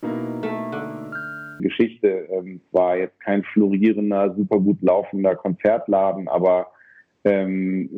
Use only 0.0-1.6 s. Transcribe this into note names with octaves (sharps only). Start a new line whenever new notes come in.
B2 A#3 D#4 E4
A3
D3
F6 G6